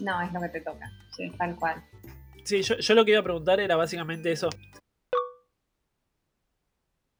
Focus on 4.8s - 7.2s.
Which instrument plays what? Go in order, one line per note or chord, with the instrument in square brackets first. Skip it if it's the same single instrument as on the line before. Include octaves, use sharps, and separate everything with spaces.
[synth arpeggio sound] B4 C#6 D6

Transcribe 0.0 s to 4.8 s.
No, es lo que te toca, Sí. tal cual. Sí, yo, yo lo que iba a preguntar era básicamente eso.